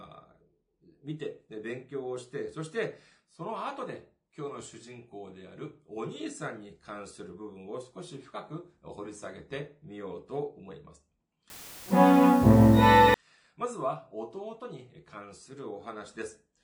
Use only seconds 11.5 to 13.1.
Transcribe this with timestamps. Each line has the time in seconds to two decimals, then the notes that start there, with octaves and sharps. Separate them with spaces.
11.89 F#3 B3 C#4
12.42 C2 A2
12.76 D4 A4 B4 A#6